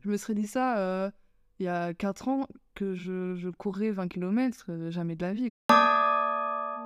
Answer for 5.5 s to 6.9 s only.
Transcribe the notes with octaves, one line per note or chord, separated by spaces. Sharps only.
A#3 D5 A5 D6 D#6